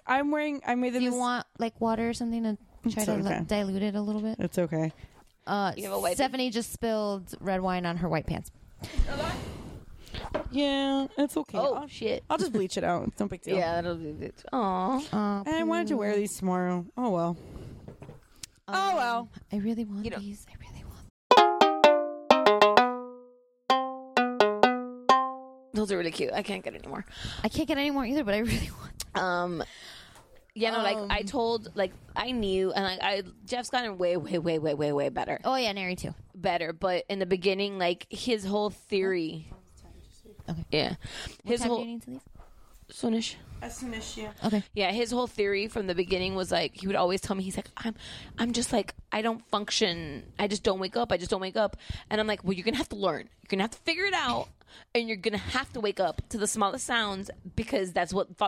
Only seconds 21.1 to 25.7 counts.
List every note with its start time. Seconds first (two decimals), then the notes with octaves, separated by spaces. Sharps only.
21.31 B4
21.37 F4 G#4
21.61 D#4 G4
21.84 D4 F4
22.30 C4 D#4
22.46 G#3
22.62 G#3
22.77 B3
23.70 C4
24.17 B3
24.40 G#3
24.63 B3
25.09 C4